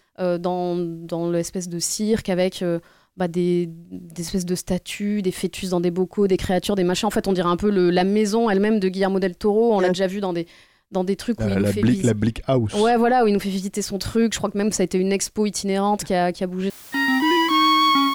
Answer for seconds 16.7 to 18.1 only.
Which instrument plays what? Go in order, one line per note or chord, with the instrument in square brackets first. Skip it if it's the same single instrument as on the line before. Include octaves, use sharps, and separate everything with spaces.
[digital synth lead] C#4 [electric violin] A#5
[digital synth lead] C4
[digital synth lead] D#4 [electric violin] B5
[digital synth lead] F4
E4
[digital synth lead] D#4 [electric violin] C#6
[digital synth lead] C#4